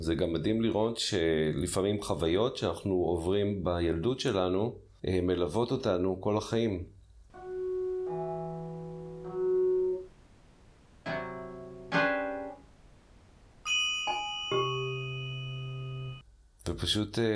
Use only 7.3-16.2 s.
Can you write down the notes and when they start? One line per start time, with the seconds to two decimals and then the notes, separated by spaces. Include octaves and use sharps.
7.34 F#4
8.06 E3
9.24 F#3
11.06 C3 F#3 E4
11.92 C#4 D4 G4 G#4 B4 C5
13.66 D#6 D#7 F#7
14.07 G#5
14.51 C3 G4